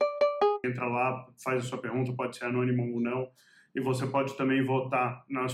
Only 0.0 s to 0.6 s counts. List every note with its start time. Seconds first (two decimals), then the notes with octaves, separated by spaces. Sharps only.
0.01 D5
0.21 D5
0.41 G#4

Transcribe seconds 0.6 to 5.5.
entra lá, faz a sua pergunta, pode ser anônimo ou não. E você pode também votar nas